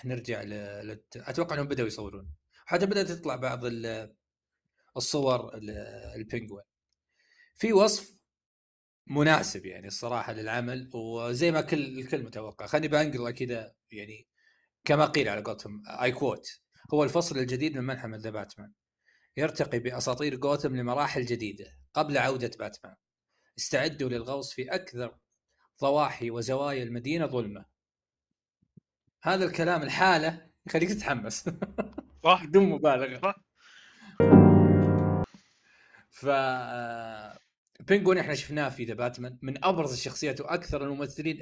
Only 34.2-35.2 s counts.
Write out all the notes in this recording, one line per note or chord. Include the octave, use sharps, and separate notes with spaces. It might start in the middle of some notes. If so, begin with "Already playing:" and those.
Already playing: G2 D#3 F#3 A#3 A#4 C5
G2 D#3 F#3 A#3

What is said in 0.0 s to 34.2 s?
نرجع. للت... أتوقع إنهم بدأوا يصورون. حتى بدأت تطلع بعض ال... الصور ال- البنجوين في وصف مناسب يعني الصراحة للعمل وزي ما كل الكل متوقع. خليني بانقله كذا يعني كما قيل على قولتهم اي كوت هو الفصل الجديد من ملحمه ذا باتمان يرتقي بأساطير جوثم لمراحل جديدة قبل عودة باتمان استعدوا للغوص في أكثر ضواحي وزوايا المدينة ظلمة. هذا الكلام الحالة يخليك تتحمس. صح. بدون مبالغة. صح.